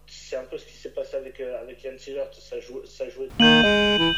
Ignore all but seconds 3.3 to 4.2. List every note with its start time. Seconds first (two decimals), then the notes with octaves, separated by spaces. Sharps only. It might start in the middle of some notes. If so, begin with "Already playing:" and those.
3.40 D#3 A#3 G6 D#7 F#7
3.63 G#3 D#5
3.98 E3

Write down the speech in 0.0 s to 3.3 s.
c'est un peu ce qui s'est passé avec, euh, avec Yann Silvert. Ça, jouait,